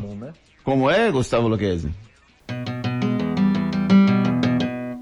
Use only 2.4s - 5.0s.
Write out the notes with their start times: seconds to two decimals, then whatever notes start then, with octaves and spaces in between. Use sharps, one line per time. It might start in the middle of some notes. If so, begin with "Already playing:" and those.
2.49 B2
2.66 B2
2.84 B2
3.02 G#3
3.20 E2
3.37 G3
3.55 E2
3.73 G3
3.90 G3
4.07 B2
4.25 E2
4.43 B2
4.60 B2